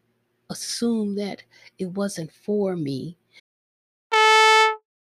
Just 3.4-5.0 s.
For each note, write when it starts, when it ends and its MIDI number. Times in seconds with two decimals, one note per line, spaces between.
4.13 4.72 69